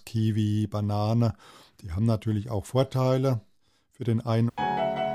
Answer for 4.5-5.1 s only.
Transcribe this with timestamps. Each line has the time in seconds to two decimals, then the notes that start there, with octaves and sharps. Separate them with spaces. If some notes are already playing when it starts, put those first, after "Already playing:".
4.58 D2 C#3 F#3 F#5 G#5
4.77 E5 F#5
4.96 E5 F#5